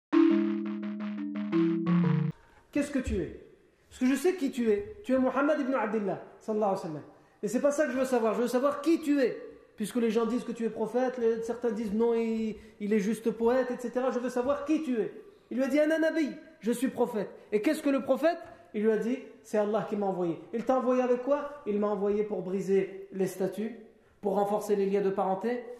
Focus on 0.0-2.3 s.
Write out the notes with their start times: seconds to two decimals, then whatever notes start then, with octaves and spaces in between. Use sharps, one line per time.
0.13 D4 E4
0.30 G#3
0.48 G#3
0.65 G#3
0.83 G#3
1.00 G#3
1.18 D4
1.35 G#3
1.52 F3 E4
1.70 G#3
1.87 F3
2.04 D3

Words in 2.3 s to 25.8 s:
qu'est-ce que tu es? Parce que je sais qui tu es. Tu es Muhammad ibn Abdullah, sallallahu alayhi wa sallam. Et c'est pas ça que je veux savoir, je veux savoir qui tu es. Puisque les gens disent que tu es prophète, certains disent non, il, il est juste poète, etc. Je veux savoir qui tu es. Il lui a dit Ananabi, je suis prophète. Et qu'est-ce que le prophète? Il lui a dit, c'est Allah qui m'a envoyé. Il t'a envoyé avec quoi? Il m'a envoyé pour briser les statuts, pour renforcer les liens de parenté,